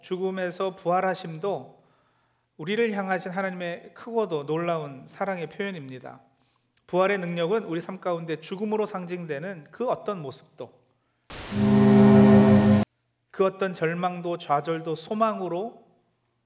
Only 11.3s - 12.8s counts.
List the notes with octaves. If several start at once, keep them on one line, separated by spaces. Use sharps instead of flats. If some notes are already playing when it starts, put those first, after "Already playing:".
G#2 C3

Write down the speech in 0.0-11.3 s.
죽음에서 부활하심도 우리를 향하신 하나님의 크고도 놀라운 사랑의 표현입니다. 부활의 능력은 우리 삶 가운데 죽음으로 상징되는 그 어떤 모습도